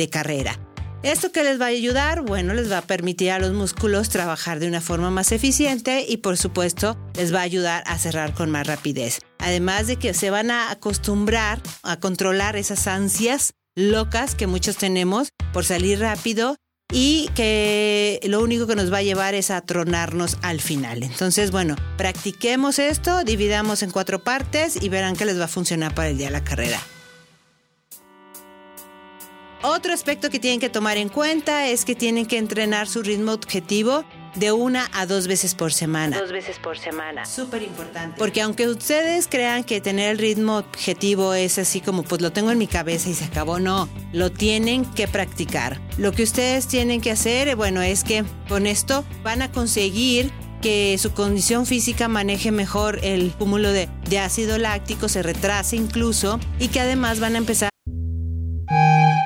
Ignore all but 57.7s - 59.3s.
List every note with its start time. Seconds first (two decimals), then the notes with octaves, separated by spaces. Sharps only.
57.87 E2
58.70 D#3 G5 G#5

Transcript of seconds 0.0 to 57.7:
de carrera. ¿Esto que les va a ayudar? Bueno, les va a permitir a los músculos trabajar de una forma más eficiente y por supuesto les va a ayudar a cerrar con más rapidez. Además de que se van a acostumbrar a controlar esas ansias locas que muchos tenemos por salir rápido y que lo único que nos va a llevar es a tronarnos al final. Entonces, bueno, practiquemos esto, dividamos en cuatro partes y verán que les va a funcionar para el día de la carrera. Otro aspecto que tienen que tomar en cuenta es que tienen que entrenar su ritmo objetivo de una a dos veces por semana. Dos veces por semana. Súper importante. Porque aunque ustedes crean que tener el ritmo objetivo es así como pues lo tengo en mi cabeza y se acabó, no, lo tienen que practicar. Lo que ustedes tienen que hacer, bueno, es que con esto van a conseguir que su condición física maneje mejor el cúmulo de, ácido láctico, se retrase incluso, y que además van a empezar